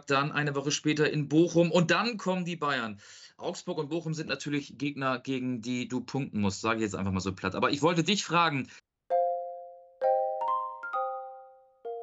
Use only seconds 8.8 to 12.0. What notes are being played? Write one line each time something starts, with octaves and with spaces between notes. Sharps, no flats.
C5 F5
C5 D#5 G5
A#5
C6
F6
C5 G5 D#6
A#4 F5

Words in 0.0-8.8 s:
dann eine Woche später in Bochum und dann kommen die Bayern. Augsburg und Bochum sind natürlich Gegner, gegen die du punkten musst, sage ich jetzt einfach mal so platt. Aber ich wollte dich fragen,